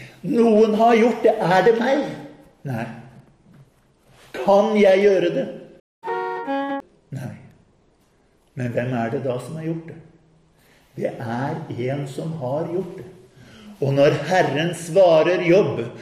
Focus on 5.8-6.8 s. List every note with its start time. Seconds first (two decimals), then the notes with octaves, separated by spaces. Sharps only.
6.04 F#4 A#4
6.45 C#4